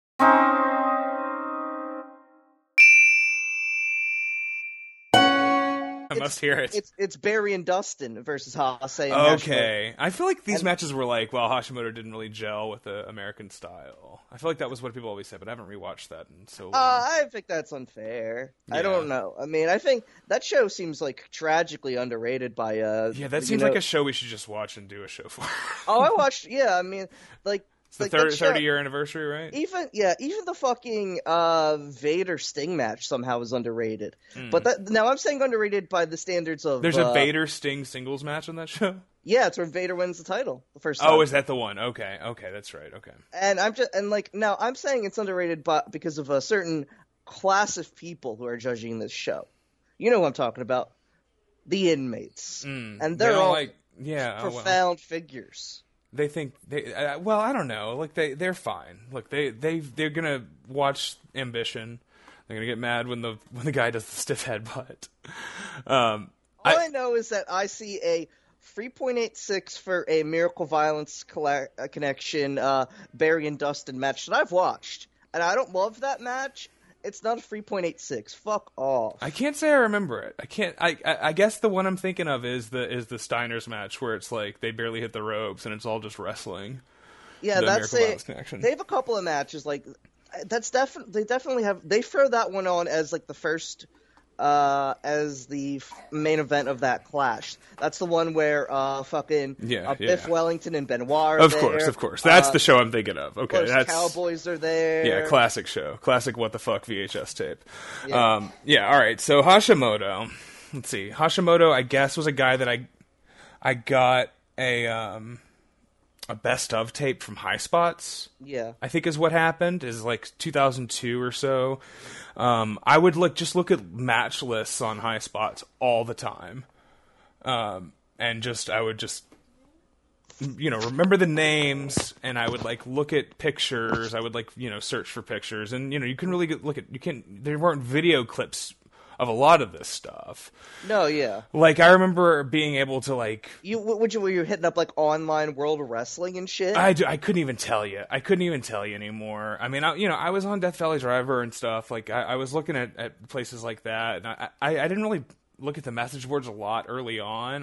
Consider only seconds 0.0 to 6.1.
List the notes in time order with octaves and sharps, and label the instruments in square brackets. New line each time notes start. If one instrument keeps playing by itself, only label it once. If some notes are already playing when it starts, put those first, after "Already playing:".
[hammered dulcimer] C4 C#4 D#4 C5
[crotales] D7 E7
[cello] C#4 [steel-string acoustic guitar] F#5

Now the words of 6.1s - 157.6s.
I must hear it. It's it's Barry and Dustin versus Hase and Hashimoto. Okay, I feel like these And- matches were like, well, Hashimoto didn't really gel with the American style. I feel like that was what people always said, but I haven't rewatched that in so long. Uh, I think that's unfair. I don't know. I mean, I think that show seems like tragically underrated by uh. yeah, that seems know- like a show we should just watch and do a show for. Oh, I watched. Yeah, I mean, like it's the like, third, that 30 year anniversary, right? Even yeah, even the fucking uh Vader Sting match somehow is underrated. But that now I'm saying underrated by the standards of. There's uh, a Vader Sting singles match on that show. Yeah, it's where Vader wins the title the first time. Oh, is that the one? Okay, okay, that's right. Okay. and I'm just and like now I'm saying it's underrated, but because of a certain class of people who are judging this show. You know who I'm talking about? The inmates, and They they're don't all like, yeah, oh, well. profound figures. They think they uh, well i don't know. Like they they're fine. Look they they they're gonna watch ambition. They're gonna get mad when the when the guy does the stiff headbutt. Um All I- I, know is that I see a 3.86 for a Miracle Violence colla- uh, connection uh, Barry and Dustin match that I've watched, and I don't love that match. It's not a 3.86. Fuck off. I can't say I remember it. I can't. I, I I guess the one I'm thinking of is the is the Steiners match where it's like they barely hit the ropes and it's all just wrestling. yeah, the that's a. Connection. They have a couple of matches like that's definitely they definitely have they throw that one on as like the first uh as the f- main event of that clash. That's the one where uh fucking Yeah, uh, Biff yeah. Wellington and Benoit Of there. course, of course. That's Uh, the show I'm thinking of. Okay, Those that's Cowboys are there. Yeah, classic show. Classic what the fuck VHS tape. Yeah. Um, yeah, all right. So Hashimoto. Let's see. Hashimoto, I guess, was a guy that I I got a um a best of tape from High Spots. Yeah. I think is what happened is like 2002 or so. Um, I would look just look at match lists on High Spots all the time, um, and just I would just you know remember the names and I would like look at pictures. I would like you know search for pictures, and you know you can really get, look at you can there weren't video clips of a lot of this stuff. No, yeah. Like I remember being able to like You would you were you hitting up like online World Wrestling and shit? I, do- I couldn't even tell you. I couldn't even tell you anymore. I mean, I, you know, I was on Death Valley Driver and stuff. Like, I, I was looking at, at places like that, and I, I, I didn't really look at the message boards a lot early on.